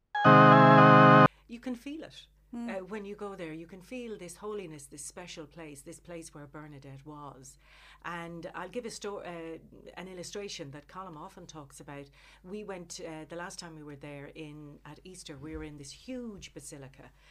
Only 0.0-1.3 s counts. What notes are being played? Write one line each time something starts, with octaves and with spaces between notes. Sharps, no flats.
G#5
C3 D#3 G#3 C4 D#5 F#5
E5 G#5
D#5 F#5